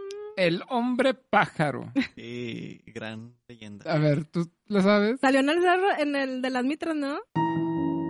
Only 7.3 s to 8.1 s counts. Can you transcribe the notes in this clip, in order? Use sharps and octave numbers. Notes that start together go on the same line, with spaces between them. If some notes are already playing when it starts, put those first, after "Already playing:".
E3 A#5
E3
F#2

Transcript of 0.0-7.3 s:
El hombre pájaro. Sí, gran leyenda. A ver, ¿tú lo sabes? Salió en el cerro, en el de las mitras, ¿no?